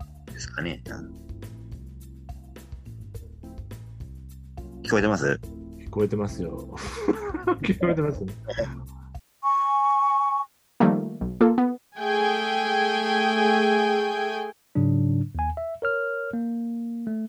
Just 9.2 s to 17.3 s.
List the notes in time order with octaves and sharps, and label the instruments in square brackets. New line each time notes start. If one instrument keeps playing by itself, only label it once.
[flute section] G#5 C#6
[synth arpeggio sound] D#3 F3 G3 A3 A#3
B1
A#3 F4 A4
B3
[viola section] A3 G#4 G5 G#5
[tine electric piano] G#2 C#3 F#3 D4
D#2 G#5
E5
A#4 C#5 F6
A#3
A3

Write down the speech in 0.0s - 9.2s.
ですかね。聞こえてます？聞こえてますよ。聞こえてますね。